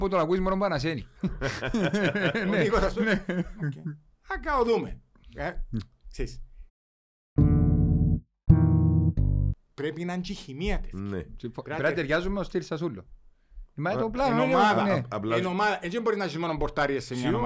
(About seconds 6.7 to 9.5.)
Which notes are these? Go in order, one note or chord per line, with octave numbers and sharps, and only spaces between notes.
F#1 E2 A#2 D3
F2 A#2 D#3 E3
G1